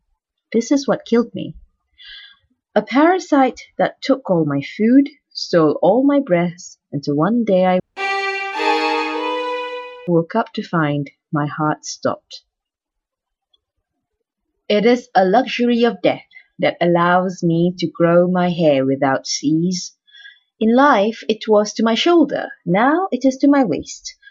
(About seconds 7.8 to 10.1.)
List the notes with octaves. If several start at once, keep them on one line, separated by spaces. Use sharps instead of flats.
G4
D#4 G#4 A#4 A5 C#6
B4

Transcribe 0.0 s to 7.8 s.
This is what killed me. A parasite that took all my food, stole all my breaths, until one day I